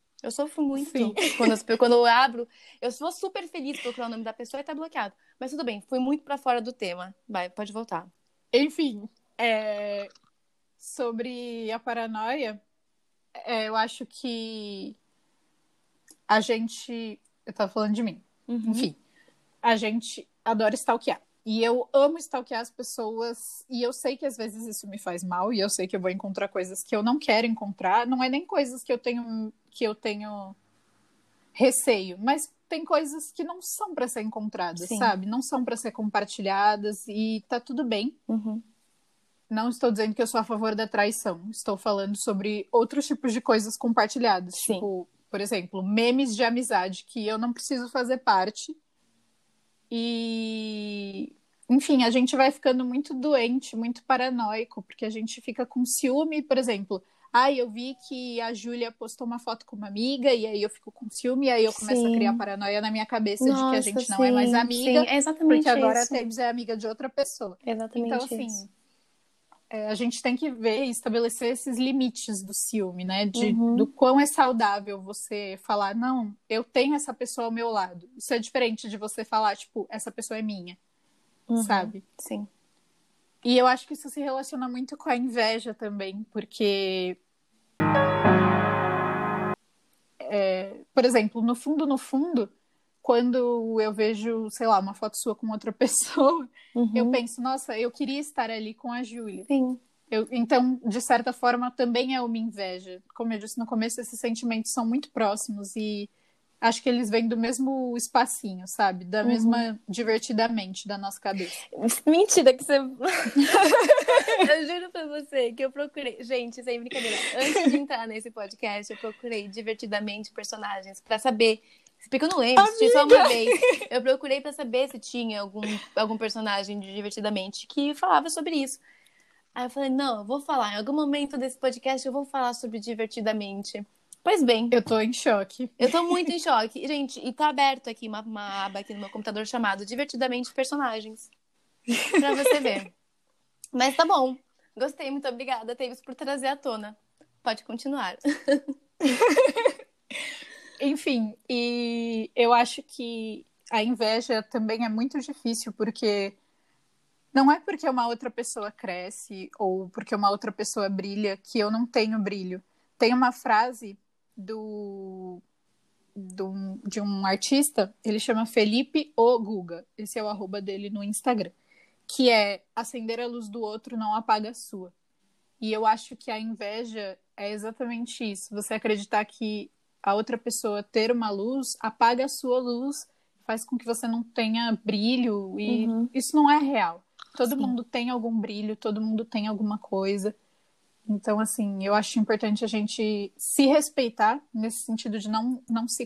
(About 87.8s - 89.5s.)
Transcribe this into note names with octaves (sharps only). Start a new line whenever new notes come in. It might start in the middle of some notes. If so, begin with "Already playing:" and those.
Already playing: A#1 G#2 D#3
C#5
G#1 G#2 F#3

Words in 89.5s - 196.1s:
é, por exemplo, no fundo, no fundo, quando eu vejo, sei lá, uma foto sua com outra pessoa, Uhum. eu penso, nossa, eu queria estar ali com a Júlia. Sim. Eu- então, de certa forma, também é uma inveja. Como eu disse no começo, esses sentimentos são muito próximos e acho que eles vêm do mesmo espacinho, sabe? Da mesma divertidamente da nossa cabeça. Mentira que você. eu juro pra você que eu procurei. Gente, sem brincadeira. Antes de entrar nesse podcast, eu procurei divertidamente personagens pra saber. Porque eu não lembro, tinha só uma vez. Eu procurei pra saber se tinha algum, algum personagem de divertidamente que falava sobre isso. Aí eu falei, não, eu vou falar. Em algum momento desse podcast eu vou falar sobre divertidamente. Pois bem, Eu tô em choque. eu tô muito em choque. Gente, e tá aberto aqui uma, uma aba aqui no meu computador chamado Divertidamente Personagens. Pra você ver. Mas tá bom. Gostei, muito obrigada, Tavis, por trazer à tona. Pode continuar. Enfim, e eu acho que a inveja também é muito difícil, porque não é porque uma outra pessoa cresce ou porque uma outra pessoa brilha que eu não tenho brilho. Tem uma frase do, do de um artista, ele chama Felipe O Guga, esse é o arroba dele no Instagram, que é acender a luz do outro não apaga a sua. E eu acho que a inveja é exatamente isso, você acreditar que a outra pessoa ter uma luz apaga a sua luz, faz com que você não tenha brilho e Uhum. isso não é real. Todo Sim. mundo tem algum brilho, todo mundo tem alguma coisa. Então, assim, eu acho importante a gente se respeitar nesse sentido de não, não se